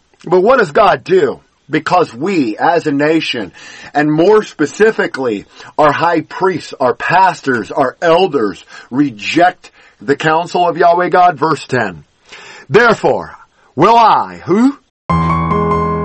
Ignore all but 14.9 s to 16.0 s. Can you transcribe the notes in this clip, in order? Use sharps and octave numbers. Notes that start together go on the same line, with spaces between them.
E2 C6
C#6
G#3 C6
C6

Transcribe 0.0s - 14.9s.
But what does God do? Because we as a nation, and more specifically, our high priests, our pastors, our elders reject the counsel of Yahweh God, verse 10. Therefore, will I, who?